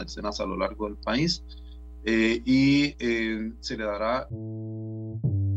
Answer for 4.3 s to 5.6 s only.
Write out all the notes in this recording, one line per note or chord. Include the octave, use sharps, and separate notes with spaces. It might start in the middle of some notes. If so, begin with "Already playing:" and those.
Already playing: A2
G2